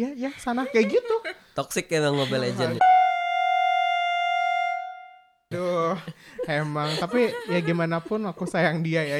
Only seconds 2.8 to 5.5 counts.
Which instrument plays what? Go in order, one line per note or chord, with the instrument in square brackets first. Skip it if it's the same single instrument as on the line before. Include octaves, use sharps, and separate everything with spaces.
[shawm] F5 [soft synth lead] F#5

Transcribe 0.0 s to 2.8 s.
Iya, ya sana kayak gitu. Toxic emang Mobile Legends.